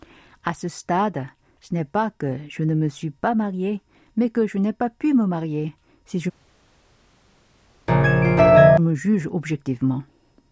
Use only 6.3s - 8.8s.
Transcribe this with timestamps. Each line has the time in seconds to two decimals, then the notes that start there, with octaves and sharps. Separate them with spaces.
7.88 A#1 C#3 A#3
8.04 G#6 D#7 E7
8.22 F4 D7
8.37 F1 D4 E5 E6 B6 E7
8.55 D3 D#5 G#6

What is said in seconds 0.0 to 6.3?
À ce stade, ce n'est pas que je ne me suis pas mariée, mais que je n'ai pas pu me marier si je